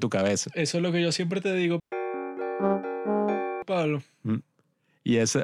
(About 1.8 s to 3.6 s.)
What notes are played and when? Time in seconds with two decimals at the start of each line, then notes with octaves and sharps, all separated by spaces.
1.92 F#4 A#4 D5 G5
2.14 C#4
2.37 F#4 A#4 D5 G5
2.60 G3 C#4
2.83 F#4 A#4 D5 G5
3.05 G#3 C#4
3.28 F#4 A#4 D5 G5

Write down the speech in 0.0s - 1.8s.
tu cabeza. eso es lo que yo siempre te digo,